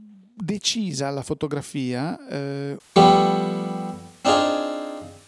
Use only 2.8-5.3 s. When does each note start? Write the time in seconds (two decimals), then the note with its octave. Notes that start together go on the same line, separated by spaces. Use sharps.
2.96 F3 G3 A3 B3 G4
4.25 C4 D4 D#4 F4 G#4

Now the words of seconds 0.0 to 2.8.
decisa alla fotografia, eh,